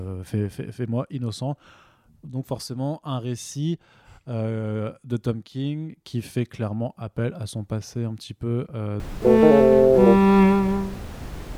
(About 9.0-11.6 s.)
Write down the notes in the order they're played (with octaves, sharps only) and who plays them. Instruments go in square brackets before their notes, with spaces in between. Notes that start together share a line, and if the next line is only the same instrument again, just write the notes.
[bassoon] B2 [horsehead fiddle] A3
[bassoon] D#3
C#3
C3
[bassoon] B2 [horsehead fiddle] G3
[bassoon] A#2